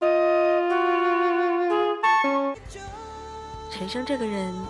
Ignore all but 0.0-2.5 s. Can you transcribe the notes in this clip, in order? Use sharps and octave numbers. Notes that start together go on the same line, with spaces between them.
F4 D#5
F#4
G#4
A5 C#6
C#4